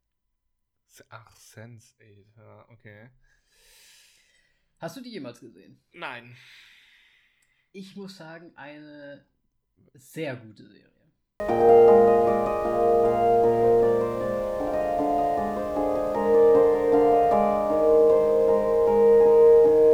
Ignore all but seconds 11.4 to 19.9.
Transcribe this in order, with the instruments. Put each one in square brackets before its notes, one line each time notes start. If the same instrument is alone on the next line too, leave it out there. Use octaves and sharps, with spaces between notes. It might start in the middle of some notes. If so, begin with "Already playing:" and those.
Already playing: [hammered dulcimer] G#3 D#5
A#2 G5
G5
F5
G#3 D#5
D#5
G#3 D5
D#5
A#2 F5
A#2 F5
A#2 A#4
C5
G#3 D5
C5
G#3 D5
D3 G5
F5
D#5
F5
D3 F5
D#5
G#3 D5
C5
D3 G#4
G#4
G#3 A#4
D5
D3 C5
A#4
D3 F5
D#5
G#3 D5
D#3
D#3 C5
G#3 A#4
G#3 A#4
G#4
D#3 A#4
D#3 G#4